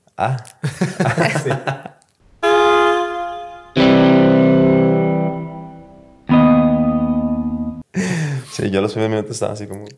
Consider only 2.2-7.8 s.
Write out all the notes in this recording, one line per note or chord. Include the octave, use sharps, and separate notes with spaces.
F4 G#4
C3 E3 G3
D#2 B3 D#5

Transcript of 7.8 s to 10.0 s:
sí, yo los primeros minutos estaba así como...